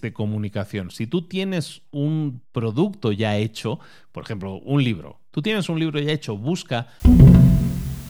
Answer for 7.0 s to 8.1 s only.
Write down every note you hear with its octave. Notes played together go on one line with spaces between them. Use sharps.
B3
F3
C3
F3
A3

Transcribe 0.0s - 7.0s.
de comunicación. Si tú tienes un producto ya hecho, por ejemplo, un libro, Tú tienes un libro ya hecho, busca